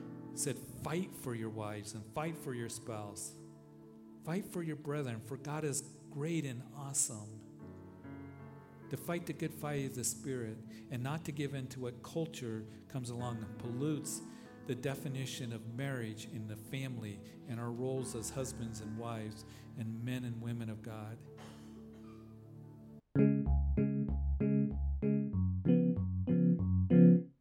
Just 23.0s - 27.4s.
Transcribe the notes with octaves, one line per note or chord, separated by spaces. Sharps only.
C#3 G#3
C#2
C#3 G#3
C#2
C#3 G#3
C#2
C#3 G#3
F#2
C#3 F3 B3
F#2
C#3 F3 B3
F#2
C#3 F3 B3